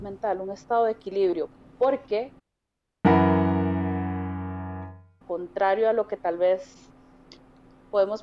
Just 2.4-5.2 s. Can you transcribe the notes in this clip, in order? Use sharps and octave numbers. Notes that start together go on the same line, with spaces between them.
F#2 E3 A#4 F#5 B5